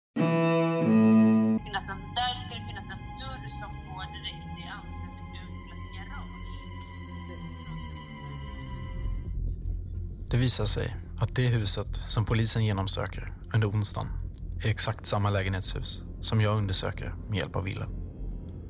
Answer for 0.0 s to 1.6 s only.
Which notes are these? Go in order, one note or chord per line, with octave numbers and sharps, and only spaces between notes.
E3
A2